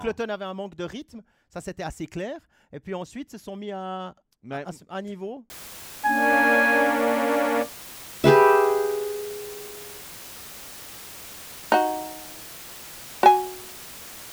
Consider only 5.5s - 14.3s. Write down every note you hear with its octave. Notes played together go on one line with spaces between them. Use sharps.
A#3 C#4 D4 G#5
G4 G#4 B4 E5
D#4 F#4
F#4 G#5